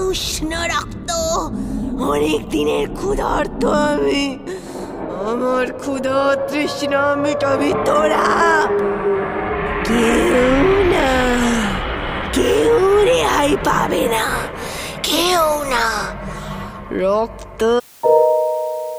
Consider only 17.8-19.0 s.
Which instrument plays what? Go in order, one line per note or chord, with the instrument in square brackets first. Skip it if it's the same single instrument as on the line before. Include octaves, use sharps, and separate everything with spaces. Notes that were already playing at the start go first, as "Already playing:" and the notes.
[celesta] A#4 B4 D#5 A#5